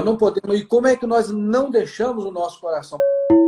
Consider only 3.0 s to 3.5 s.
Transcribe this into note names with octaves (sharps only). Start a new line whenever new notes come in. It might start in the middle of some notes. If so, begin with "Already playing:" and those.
Already playing: C#5
E4